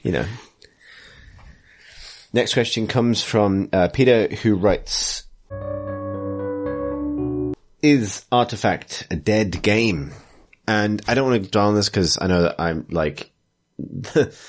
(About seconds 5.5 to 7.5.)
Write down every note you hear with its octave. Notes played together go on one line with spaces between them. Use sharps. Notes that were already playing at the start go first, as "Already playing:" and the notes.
Already playing: B1 G2 C#5
G2 D5
G2 C#5
G2 B4
D4 B4
C#2 C#5
D4
B2 F#4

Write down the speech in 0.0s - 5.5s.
you know. Next question comes from uh, Peter, who writes,